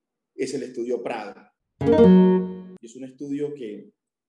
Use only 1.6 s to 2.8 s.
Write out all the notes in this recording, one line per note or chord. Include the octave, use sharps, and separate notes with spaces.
C#3
A#3
D#4
A#3
F#3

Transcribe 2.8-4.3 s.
Y es un estudio que